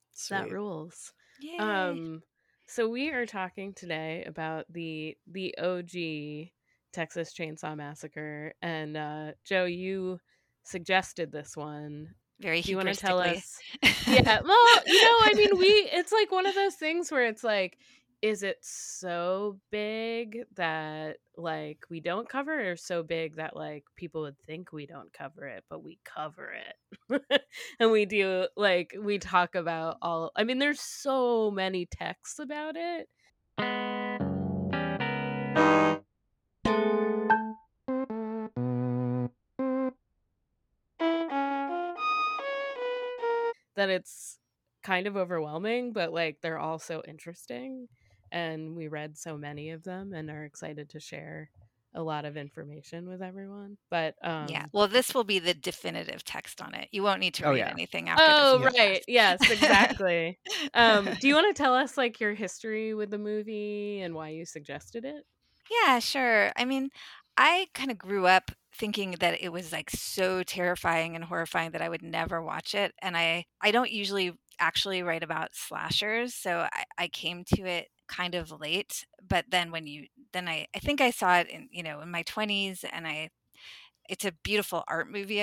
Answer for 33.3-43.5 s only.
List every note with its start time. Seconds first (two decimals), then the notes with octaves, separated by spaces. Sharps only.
33.59 G#3 B3
34.20 C#2 F#2
34.73 E2 G3 C#4
34.99 C#2 B3 A#4
35.56 G2 E3 G#3 D#4
36.65 G#3 A3 B3 A4
37.30 A5 G6
37.88 C4
38.10 A3
38.56 B2
39.59 C4
41.00 E4
41.31 C#4
41.68 F4
41.98 D#6
42.42 C#5
42.78 B4
43.19 A#4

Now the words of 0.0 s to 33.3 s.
that rules. Yay! Um, so we are talking today about the the OG Texas Chainsaw Massacre, and uh, Jo, you suggested this one. Very you want to tell us? Yeah, well, you know, I mean, we it's like one of those things where it's like, is it so big that like we don't cover it, or so big that like people would think we don't cover it, but we cover it, and we do like we talk about all. I mean, there's so many texts about it